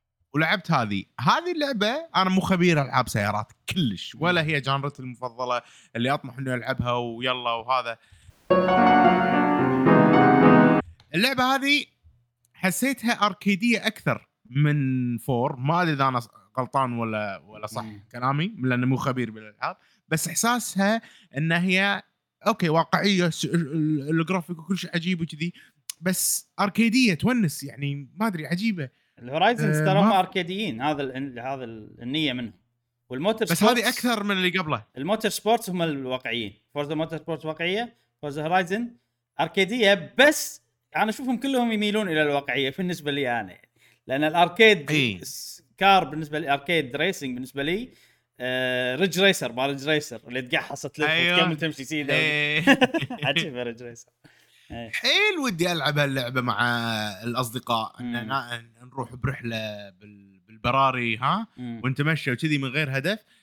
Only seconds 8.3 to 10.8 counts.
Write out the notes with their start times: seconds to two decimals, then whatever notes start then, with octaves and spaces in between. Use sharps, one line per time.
8.50 F#3 C#5
8.68 F#5
8.77 A#3 D4
8.87 F#5
9.04 F#3 F5
9.32 A#3 D4
9.59 C3
9.86 E3 G#3 B3 D#4
10.13 C3 F#5
10.41 E3 G#3 B3 D#4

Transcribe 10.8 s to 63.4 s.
اللعبة هذه حسيتها أركيدية أكثر من four ما أدري إذا أنا غلطان ولا ولا صح مم. كلامي لاني مو خبير بالإلعاب. بس إحساسها إن هي okay واقعية الجرافيك وكل شيء عجيب وكذي بس أركيدية تونس يعني ما أدري عجيبة. ال Horizons آه، ترى هم ما- أركيديين هذا ال- هذا ال- النية منهم. والموتور بس هذه أكثر من اللي قبله. ال Motorsports هم الواقعيين. Forza Motorsports واقعية Forza Horizon أركيدية بس أنا أشوفهم كلهم يميلون إلى الواقعية بالنسبة لي أنا يعني. لأن ال arcade إي. س- كار بالنسبة لي arcade racing بالنسبة لي آه Ridge Racer ما Ridge Racer اللي تقحص تلف أيوة. وتكمل تمشي سيده إيه. عجيب Ridge Racer إيه. حيل ودي ألعب هاللعبة مع الأصدقاء مم. إن ن- نروح برحلة بال- بالبراري ها. ونتمشى وكذي من غير هدف